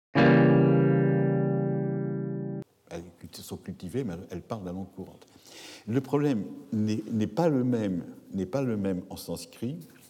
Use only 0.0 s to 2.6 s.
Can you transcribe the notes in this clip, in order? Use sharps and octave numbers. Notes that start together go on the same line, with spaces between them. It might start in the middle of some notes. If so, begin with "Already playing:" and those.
C#3 E3 G3 A#3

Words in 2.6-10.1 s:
Elles sont cultivées, mais elles parlent la langue courante. Le problème n'est pas le même, n'est pas le même en sanskrit,